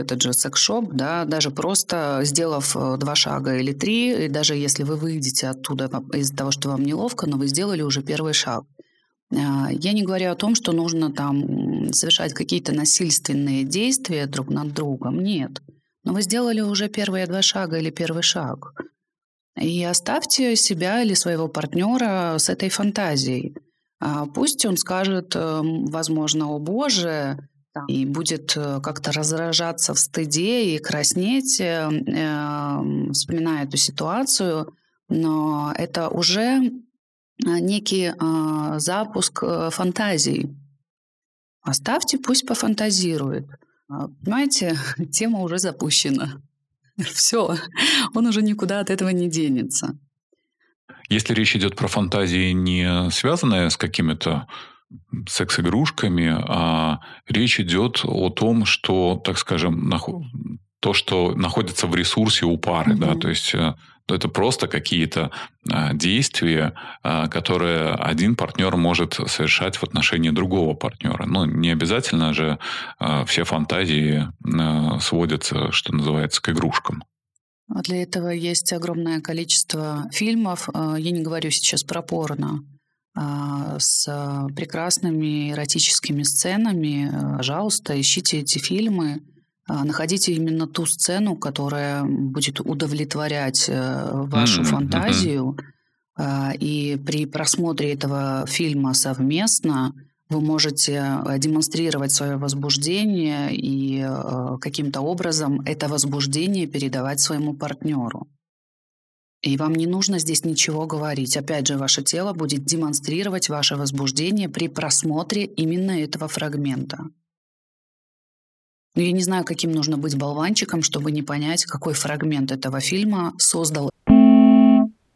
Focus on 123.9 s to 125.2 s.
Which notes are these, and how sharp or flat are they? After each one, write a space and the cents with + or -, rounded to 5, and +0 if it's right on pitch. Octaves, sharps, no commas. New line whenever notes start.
A3 +0 C4 +5